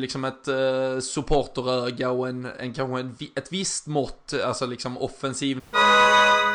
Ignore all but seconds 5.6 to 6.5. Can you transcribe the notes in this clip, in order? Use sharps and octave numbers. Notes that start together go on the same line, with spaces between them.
G#3 B4 C#5 B5 D#6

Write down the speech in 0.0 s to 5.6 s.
liksom ett eh, supporteröga och en, en kanske en, ett visst mått, alltså liksom offensiv